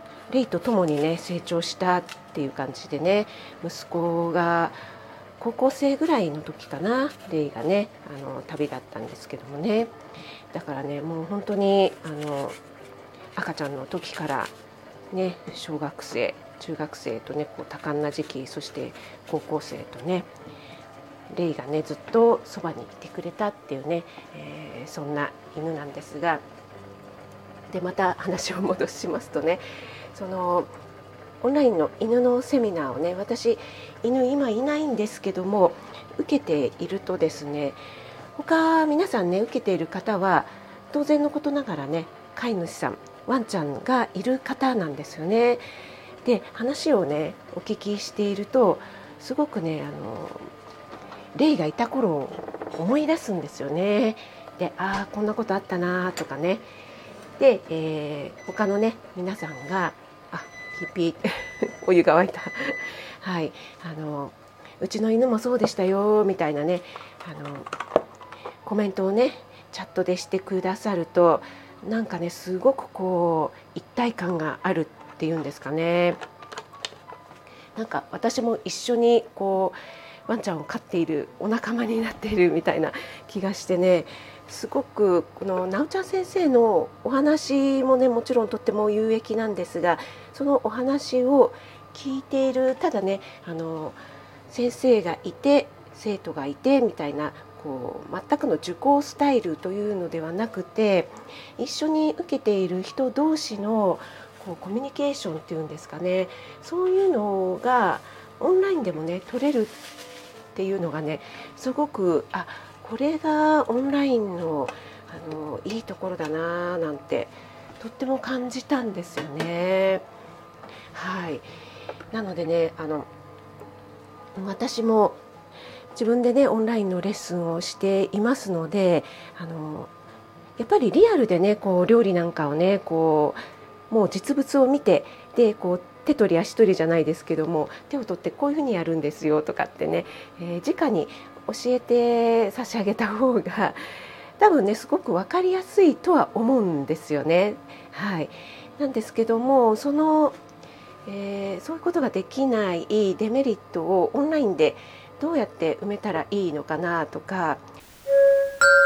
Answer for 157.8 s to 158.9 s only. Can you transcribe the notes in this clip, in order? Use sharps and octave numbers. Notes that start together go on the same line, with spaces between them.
C#5
C#5 F6 G6